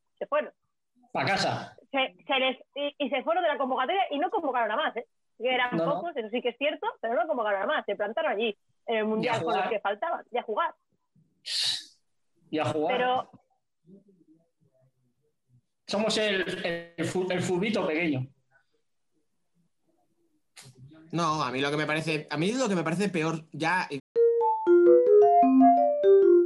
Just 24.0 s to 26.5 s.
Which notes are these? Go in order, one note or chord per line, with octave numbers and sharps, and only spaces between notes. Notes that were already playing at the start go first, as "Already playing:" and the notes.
A#4
A5
F4
B4
G#4
F5
C4
F5
D5
G4
F4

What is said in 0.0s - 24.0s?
se fueron. Para casa. Se, se les, y, y se fueron de la convocatoria y no convocaron a más. ¿eh? Que eran no. pocos, eso sí que es cierto, pero no convocaron a más. Se plantaron allí en el Mundial con los que faltaban, ya jugar. Y a jugar. Pero Somos el, el, el fulbito pequeño. No, a mí lo que me parece, a mí lo que me parece peor, ya